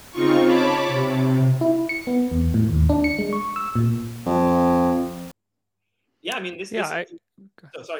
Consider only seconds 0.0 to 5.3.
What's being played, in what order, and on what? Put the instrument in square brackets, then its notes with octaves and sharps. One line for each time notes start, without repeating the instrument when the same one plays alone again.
[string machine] C#3 C4 D#4 F4 C#6
C#5 A5 B5 D6
C3
[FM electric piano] E4
C#7
B3
E2
A2
D#2
D4
C#7
G#3
C#6
E6
A#2
[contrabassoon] F2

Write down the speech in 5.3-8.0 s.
Yeah, I mean, this. Yeah, this, I, oh, sorry.